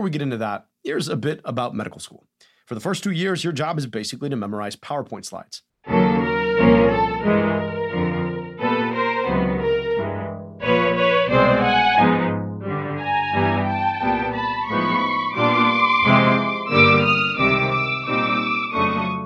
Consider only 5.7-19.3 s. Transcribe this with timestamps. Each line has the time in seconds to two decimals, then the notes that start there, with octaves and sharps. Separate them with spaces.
5.89 D#2 C#3 F#3 A#3 A4
6.23 A#4
6.57 C2 A#2 F3 A#3 C#4
6.90 A4
7.24 G2 E3 G#3 A#4
7.92 F2 D3 F3
8.60 A#2 G3 B3 A4 B4
8.94 A#4 C5
9.27 C#2 C3 D#3 F#3 B3
9.61 A#4
9.94 G2 E3 G#3
10.62 A#1 A#2 F3 B4 C#5
10.96 B4 C#5
11.30 C2 B2 G#3 C4 C5 D5
11.63 F#5 G#5
11.97 G#2 F3 G#3 B3 D#4
12.65 G2 D3 G3
12.99 G#5 A#5
13.33 G2 E3 G3 B3 E4
13.67 G5 A5
14.01 C2 A#2 G3 B3
14.34 A5 B5
14.68 A2 F3 G#3 B3 D#4 B5 C#6
15.35 A#2 G3 B3 D4 F4 C6 D6
16.03 F2 C3 E3 G#3 C4
16.70 G1 G2 D3 G3 A#3 D6 E6
17.04 D#6 F6
17.38 C#2 C3 D#3 G3 D6 E6
17.72 D6 E6
18.06 A#2 G3 C4 D#4 D6 E6
18.73 F2 C#3 F#3 A3 D4 C#6 D#6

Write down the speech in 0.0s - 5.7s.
we get into that, here's a bit about medical school. For the first two years, your job is basically to memorize PowerPoint slides.